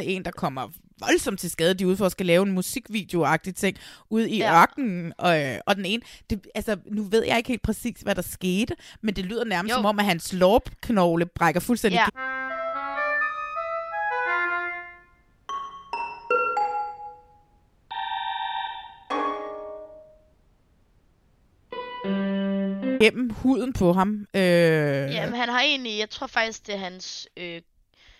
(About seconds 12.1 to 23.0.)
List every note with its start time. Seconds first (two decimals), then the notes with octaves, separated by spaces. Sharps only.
12.16 C4
12.50 E5
12.74 C#4
12.96 D5
13.21 D#6
13.57 E5
13.93 G#5
14.11 B4
14.26 F4
14.47 F4
15.49 C#6
15.93 A#5
16.30 B4
16.57 G#5
17.91 G5 A5 A#5
19.10 D#3 G#3 D4 C#6
21.72 B4
22.04 G3
22.83 C4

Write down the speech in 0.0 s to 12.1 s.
en, der kommer voldsomt til skade. De er ude for at skal lave en musikvideo-agtig ting ude i ja. ørkenen. Og, øh, og den ene, det, altså nu ved jeg ikke helt præcis, hvad der skete, men det lyder nærmest jo. som om, at hans lårknogle brækker fuldstændig ja.